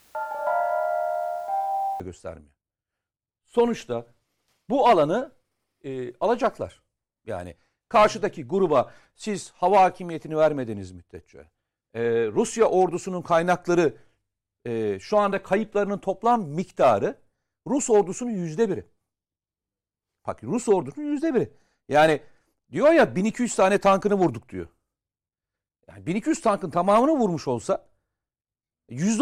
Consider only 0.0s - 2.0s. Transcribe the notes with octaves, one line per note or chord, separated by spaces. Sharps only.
D#5 A5 F6
D5 G#5
D#5 F5 G#5 A#5 B5 F6
G5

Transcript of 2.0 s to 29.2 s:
göstermiyor. Sonuçta bu alanı e, alacaklar. Yani karşıdaki gruba siz hava hakimiyetini vermediğiniz müddetçe e, Rusya ordusunun kaynakları e, şu anda kayıplarının toplam miktarı Rus ordusunun yüzde biri. Bak Rus ordusunun yüzde biri. Yani diyor ya 1200 tane tankını vurduk diyor. Yani 1200 tankın tamamını vurmuş olsa yüzde